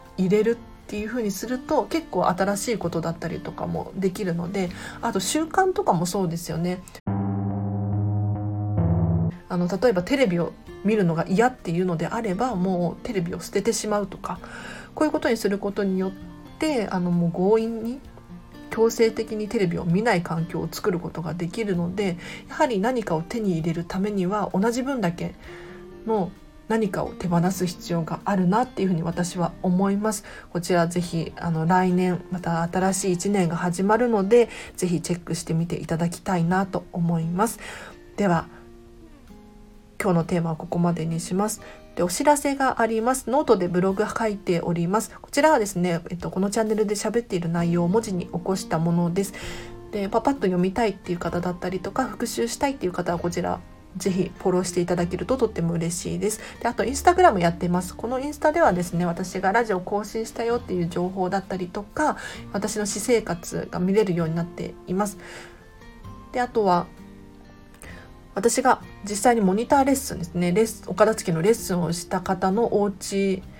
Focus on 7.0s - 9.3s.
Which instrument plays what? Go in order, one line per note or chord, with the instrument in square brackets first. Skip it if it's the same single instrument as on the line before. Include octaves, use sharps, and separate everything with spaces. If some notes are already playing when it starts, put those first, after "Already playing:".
[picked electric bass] G#2 G3
G#2
G#2
G#2
F2 E3